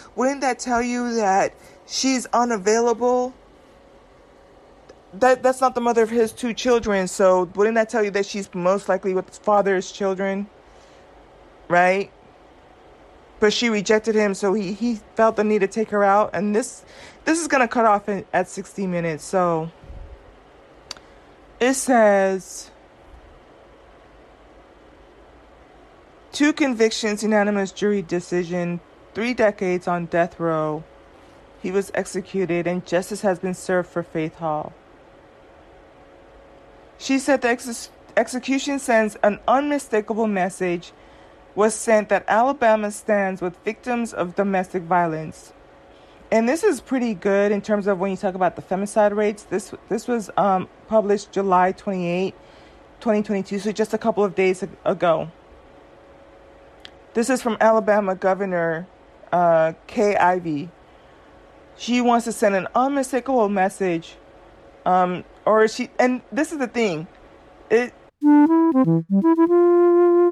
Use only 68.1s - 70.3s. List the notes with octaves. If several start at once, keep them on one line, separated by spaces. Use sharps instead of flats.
D4
E4
C4
E3
G3
E4
E4
F4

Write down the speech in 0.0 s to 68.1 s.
wouldn't that tell you that she's unavailable? That that's not the mother of his two children, so wouldn't that tell you that she's most likely with his father's children? Right? but she rejected him so he, he felt the need to take her out and this this is to cut off in, at 60 minutes so it says two convictions unanimous jury decision three decades on death row he was executed and justice has been served for faith hall she said the ex- execution sends an unmistakable message was sent that Alabama stands with victims of domestic violence. And this is pretty good in terms of when you talk about the femicide rates. This this was um, published July 28, 2022, so just a couple of days ago. This is from Alabama Governor uh, Kay Ivey. She wants to send an unmistakable message, um, or she, and this is the thing, it